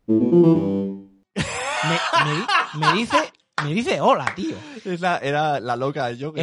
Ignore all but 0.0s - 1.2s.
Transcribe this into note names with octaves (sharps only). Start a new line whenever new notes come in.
A2
B2
F3
E3
G2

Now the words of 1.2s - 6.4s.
Me, me di- me dice Me dice hola, tío. Es la- era la loca del Joker.